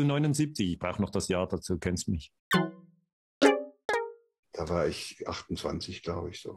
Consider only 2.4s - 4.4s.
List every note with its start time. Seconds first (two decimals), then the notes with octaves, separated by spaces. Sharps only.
2.51 E3 F#3 C6 F#6 A6
3.42 C4 C#4 G4 G#4 D5
3.89 G#4 A#4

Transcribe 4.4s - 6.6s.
Da war ich 28, glaube ich so.